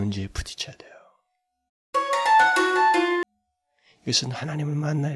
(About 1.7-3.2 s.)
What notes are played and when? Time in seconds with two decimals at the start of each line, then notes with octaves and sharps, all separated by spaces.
1.94 C#5
2.13 A#5
2.26 A5
2.39 F#5
2.56 F#4
2.76 A5
2.94 F4